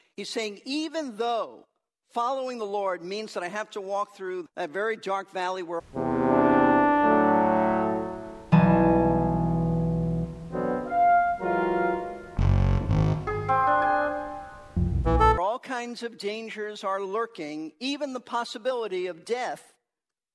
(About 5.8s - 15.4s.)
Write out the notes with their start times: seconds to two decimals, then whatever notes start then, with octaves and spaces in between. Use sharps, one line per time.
5.95 E2 C3
6.30 D4
7.03 A2 F#3 A3
8.52 B1 E3 G3 G#5 A5
10.52 B2 D3 F#3 B3 C4
10.88 F5
11.41 E3 F#3 G#3 F4 A#4
12.39 F#1
12.89 G#1
13.27 G#4
13.49 C4
13.67 D4
13.82 G#5
14.76 C2 F2
14.91 C2
15.05 A#1 E3
15.20 A4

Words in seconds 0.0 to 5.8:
He's saying, even though Following the Lord means that I have to walk through that very dark valley where